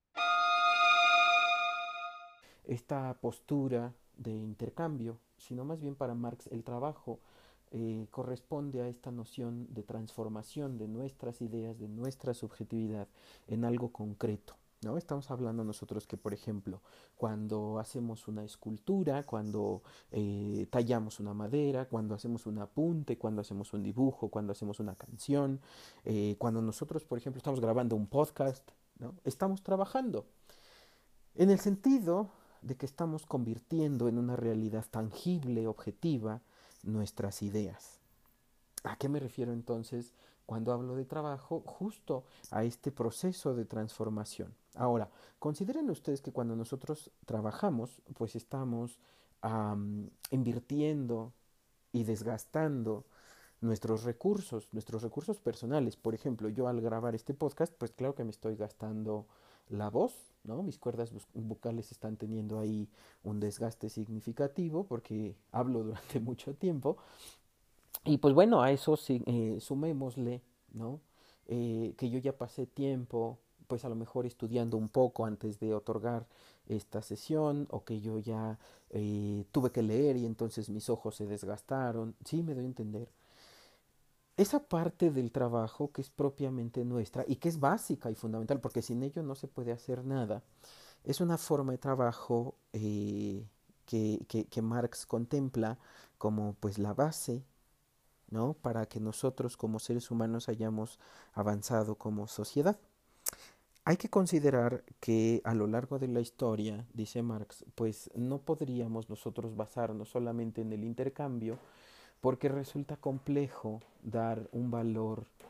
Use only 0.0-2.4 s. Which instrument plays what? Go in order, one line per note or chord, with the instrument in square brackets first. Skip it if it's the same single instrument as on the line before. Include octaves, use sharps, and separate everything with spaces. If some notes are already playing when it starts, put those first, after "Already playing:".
[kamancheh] F5 D#6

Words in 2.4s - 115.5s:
esta postura de intercambio, sino más bien para Marx el trabajo eh, corresponde a esta noción de transformación de nuestras ideas, de nuestra subjetividad en algo concreto. ¿No? Estamos hablando nosotros que, por ejemplo, cuando hacemos una escultura, cuando eh, tallamos una madera, cuando hacemos un apunte, cuando hacemos un dibujo, cuando hacemos una canción, eh, cuando nosotros, por ejemplo, estamos grabando un podcast, ¿no? estamos trabajando. En el sentido de que estamos convirtiendo en una realidad tangible, objetiva, nuestras ideas. ¿A qué me refiero entonces cuando hablo de trabajo? Justo a este proceso de transformación. Ahora, consideren ustedes que cuando nosotros trabajamos, pues estamos invirtiendo y desgastando nuestros recursos, nuestros recursos personales. Por ejemplo, yo al grabar este podcast, pues claro que me estoy gastando la voz, ¿no? Mis cuerdas vocales están teniendo ahí un desgaste significativo porque hablo durante mucho tiempo. Y pues bueno, a eso eh, sumémosle, ¿no? Eh, que yo ya pasé tiempo, pues a lo mejor estudiando un poco antes de otorgar esta sesión, o que yo ya eh, tuve que leer y entonces mis ojos se desgastaron. Sí, me doy a entender esa parte del trabajo que es propiamente nuestra y que es básica y fundamental, porque sin ello no se puede hacer nada, es una forma de trabajo eh, que, que, que, Marx contempla como pues la base ¿no? para que nosotros como seres humanos hayamos avanzado como sociedad. Hay que considerar que a lo largo de la historia, dice Marx, pues no podríamos nosotros basarnos solamente en el intercambio, porque resulta complejo dar un valor